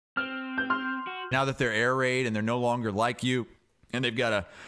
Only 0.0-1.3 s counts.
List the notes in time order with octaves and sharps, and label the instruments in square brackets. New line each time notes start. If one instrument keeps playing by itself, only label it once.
[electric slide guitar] C4 [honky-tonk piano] F6
[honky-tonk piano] G6
C6 F6
[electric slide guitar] F#4